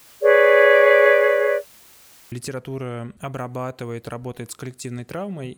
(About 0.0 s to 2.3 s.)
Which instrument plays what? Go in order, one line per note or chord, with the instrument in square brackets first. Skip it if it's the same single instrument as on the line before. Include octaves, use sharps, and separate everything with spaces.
[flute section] G#4 B4 C#5 D5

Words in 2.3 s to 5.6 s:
литература обрабатывает, работает с коллективной травмой.